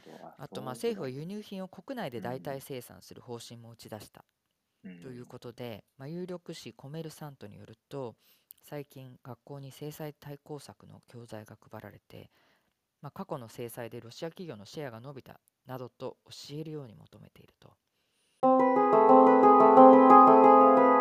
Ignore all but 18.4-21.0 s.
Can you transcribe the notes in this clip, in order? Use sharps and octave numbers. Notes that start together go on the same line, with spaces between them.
C4
B4
G#4
A3
C4
B4
G#4
A3
C4
B4
G#4
A3
G#4
F5
B4